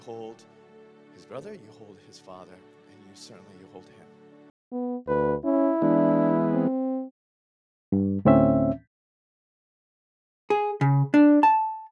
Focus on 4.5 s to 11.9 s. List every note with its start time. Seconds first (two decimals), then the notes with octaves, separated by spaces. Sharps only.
4.72 B3
5.08 D2 B4
5.44 C#4 E4
5.82 E3 G#3 B3 D4
6.53 C4
7.92 G2
8.25 D2 A2 C4 C#4 E5
10.50 G#4
10.81 C#3
11.14 D4
11.43 A5